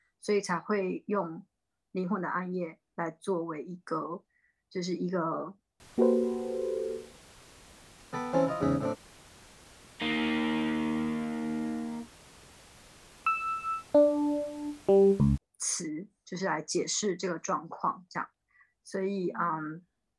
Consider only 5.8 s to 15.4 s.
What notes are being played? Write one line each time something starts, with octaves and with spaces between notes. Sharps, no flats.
A#3 F#4 G4 A4 B4 C5
B3 A4 G5 B5
E3 C4 C#4 E4 A4 C5
E4 F4 D#5
E2 G#2 C#3 G#4 E5
A2 C4 D4
A#3 D#4
E6
D4
G3
C#2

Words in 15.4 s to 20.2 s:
词就是来解释这个状况，这样，所以嗯，